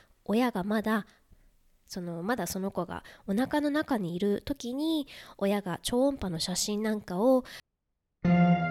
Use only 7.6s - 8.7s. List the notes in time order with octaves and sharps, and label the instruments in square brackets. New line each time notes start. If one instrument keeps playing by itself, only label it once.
[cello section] E2 F5 [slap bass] F3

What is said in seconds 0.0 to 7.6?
親がまだそのまだその子がお腹の中にいる時に親が超音波の写真なんかを、